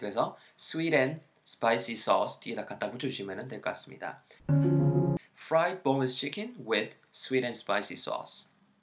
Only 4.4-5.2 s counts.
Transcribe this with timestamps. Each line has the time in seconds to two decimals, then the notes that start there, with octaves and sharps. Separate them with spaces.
4.49 D3 C#4
4.64 F3
4.79 C#3
4.95 F3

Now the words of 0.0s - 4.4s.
그래서 sweet and spicy sauce 뒤에다 갖다 붙여주시면 될 것 같습니다.